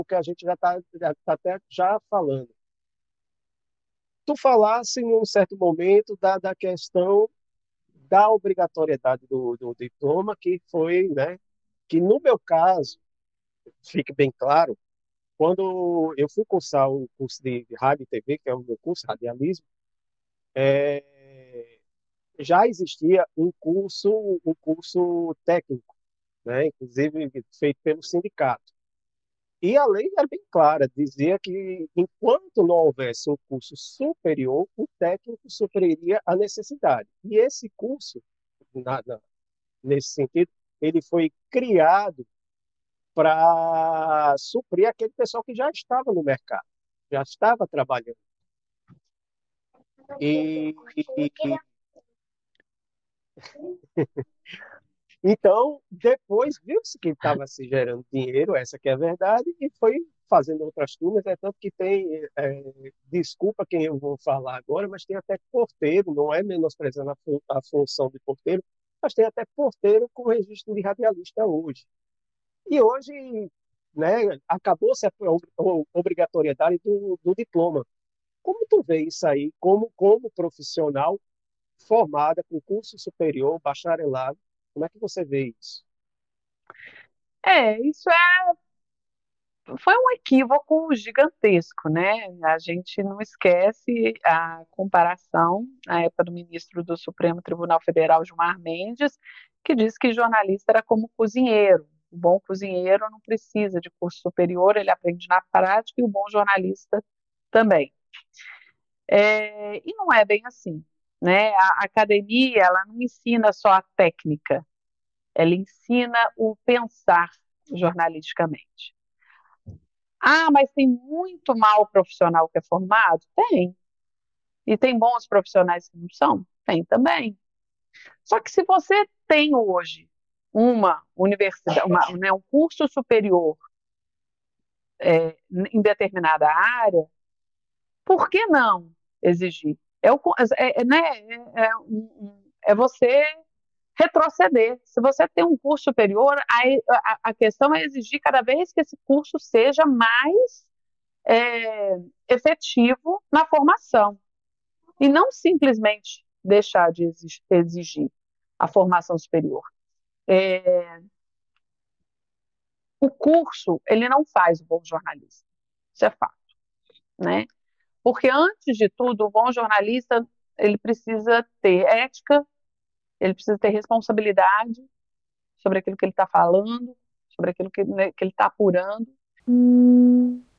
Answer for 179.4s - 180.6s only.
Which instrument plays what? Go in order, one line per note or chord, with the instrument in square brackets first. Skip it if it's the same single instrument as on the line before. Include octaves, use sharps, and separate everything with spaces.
[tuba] B3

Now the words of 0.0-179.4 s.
que a gente já está já tá até já falando. Tu falasse em um certo momento da, da questão da obrigatoriedade do, do diploma, que foi, né, que no meu caso, fique bem claro, quando eu fui cursar o curso de rádio e TV, que é o meu curso, radialismo, é, já existia um curso, um curso técnico, né, inclusive feito pelo sindicato. E a lei era bem clara, dizia que enquanto não houvesse um curso superior, o técnico supriria a necessidade. E esse curso, na, na, nesse sentido, ele foi criado para suprir aquele pessoal que já estava no mercado, já estava trabalhando. E, e. Então, depois viu-se que estava se gerando dinheiro, essa que é a verdade, e foi fazendo outras turmas, é tanto que tem, é, desculpa quem eu vou falar agora, mas tem até porteiro, não é menosprezando a, fun a função de porteiro, mas tem até porteiro com registro de radialista hoje. E hoje, né, acabou-se a obrigatoriedade do, do, diploma. Como tu vê isso aí, como, como profissional formada com curso superior, bacharelado, como é que você vê isso? É, isso é foi um equívoco gigantesco, né? A gente não esquece a comparação na época do ministro do Supremo Tribunal Federal, Gilmar Mendes, que disse que jornalista era como cozinheiro. O bom cozinheiro não precisa de curso superior, ele aprende na prática e o bom jornalista também. É, e não é bem assim. Né? A academia, ela não ensina só a técnica, ela ensina o pensar jornalisticamente. Ah, mas tem muito mal profissional que é formado? Tem. E tem bons profissionais que não são? Tem também. Só que se você tem hoje uma universidade, uma, né, um curso superior é, em determinada área, por que não exigir? É, o, é, é né, é, é, é, você retroceder. Se você tem um curso superior, a, a, a questão é exigir cada vez que esse curso seja mais é, efetivo na formação. E não simplesmente deixar de exigir a formação superior. É, o curso, ele não faz o bom jornalista. Isso é fato, né? Porque antes de tudo, o bom jornalista, ele precisa ter ética, ele precisa ter responsabilidade sobre aquilo que ele está falando, sobre aquilo que, né, que ele está apurando.